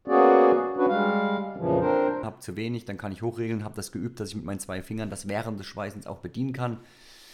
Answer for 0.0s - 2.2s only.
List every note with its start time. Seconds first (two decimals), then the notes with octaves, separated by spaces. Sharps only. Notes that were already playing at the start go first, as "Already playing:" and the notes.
0.08 A#3 B3 C#4 F#4 G#4 D5
0.77 C#4 D4 F#4 B4
0.89 G3 G#3 F5
1.57 F2 A#2 C#3 E3 F3
1.79 C4 D4 A#4 C5